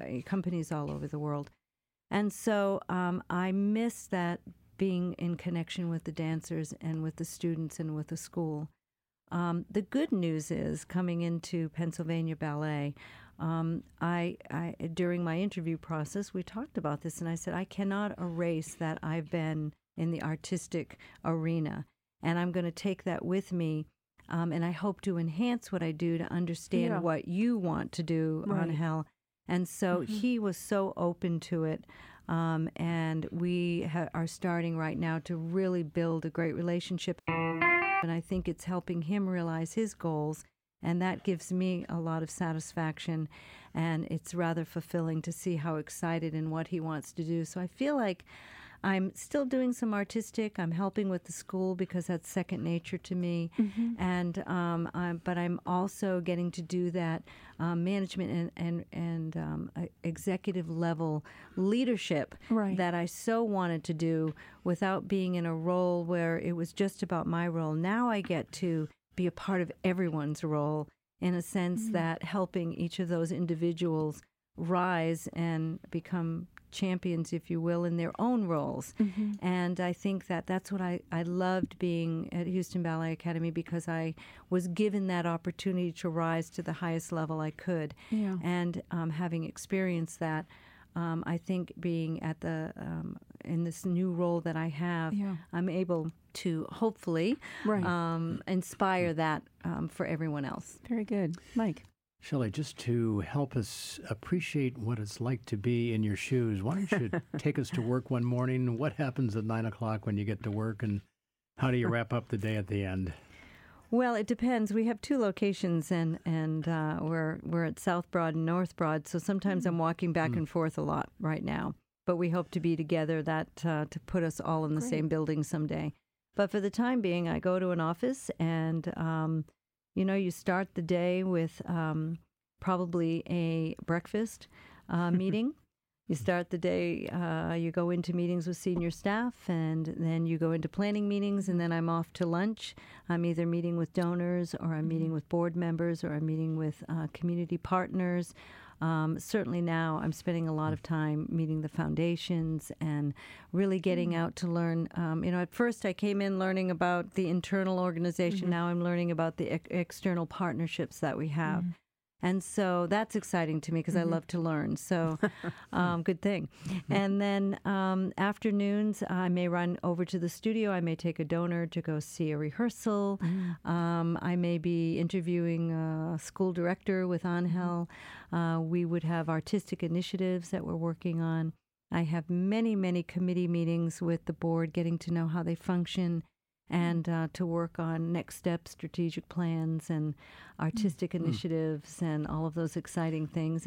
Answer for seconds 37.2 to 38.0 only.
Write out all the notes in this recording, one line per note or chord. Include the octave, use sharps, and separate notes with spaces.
E3
F4
G4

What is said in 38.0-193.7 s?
And I think it's helping him realize his goals. And that gives me a lot of satisfaction. And it's rather fulfilling to see how excited and what he wants to do. So I feel like I'm still doing some artistic. I'm helping with the school because that's second nature to me, and um, I'm, but I'm also getting to do that um, management and and and um, executive level leadership Right. that I so wanted to do without being in a role where it was just about my role. Now I get to be a part of everyone's role in a sense that helping each of those individuals rise and become champions, if you will, in their own roles. Mm-hmm. And I think that that's what I, I loved being at Houston Ballet Academy because I was given that opportunity to rise to the highest level I could. Yeah. And um, having experienced that, um, I think being at the um, in this new role that I have, Yeah. I'm able to hopefully Right. um, inspire that um, for everyone else. Very good. Mike. Shelley, just to help us appreciate what it's like to be in your shoes, why don't you take us to work one morning? What happens at nine o'clock when you get to work, and how do you wrap up the day at the end? Well, it depends. We have two locations, and and uh, we're we're at South Broad and North Broad. So sometimes I'm walking back and forth a lot right now. But we hope to be together that uh, to put us all in the Great. same building someday. But for the time being, I go to an office, and um, you know, you start the day with um, probably a breakfast uh, meeting. You start the day, uh, you go into meetings with senior staff, and then you go into planning meetings, and then I'm off to lunch. I'm either meeting with donors, or I'm meeting with board members, or I'm meeting with uh, community partners. Um, certainly now, I'm spending a lot of time meeting the foundations and really getting out to learn. Um, you know, at first I came in learning about the internal organization. Now I'm learning about the ex- external partnerships that we have. And so that's exciting to me because I love to learn. So, um, good thing. And then um, afternoons, I may run over to the studio. I may take a donor to go see a rehearsal. Um, I may be interviewing a school director with Angel. Uh, we would have artistic initiatives that we're working on. I have many, many committee meetings with the board, getting to know how they function and uh, to work on next steps, strategic plans, and artistic initiatives, and all of those exciting things.